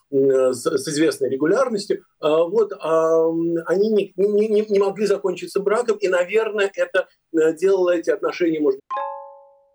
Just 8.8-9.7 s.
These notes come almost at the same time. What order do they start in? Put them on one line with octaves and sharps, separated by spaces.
C6 G#5 C#5 A5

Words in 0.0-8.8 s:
с, с известной регулярностью, а, вот, а, они не, не, не могли закончиться браком, и, наверное, это э, делало эти отношения, может